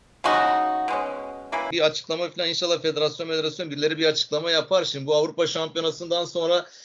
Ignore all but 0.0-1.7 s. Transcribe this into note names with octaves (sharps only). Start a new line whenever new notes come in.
C#3 G#3 D#4 F#4
B2 G#3 C#4
E3 A#3 C#4 E4